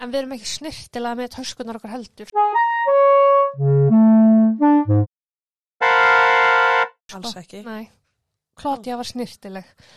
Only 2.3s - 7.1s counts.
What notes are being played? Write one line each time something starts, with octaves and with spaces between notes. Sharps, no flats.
G#4
A#5
C#5
C#3
A3
D4
G#2
A#4 C5 F5 F#5 A5 B5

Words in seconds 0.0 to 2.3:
En við erum ekki snirtilega með töskunar okkar heldur.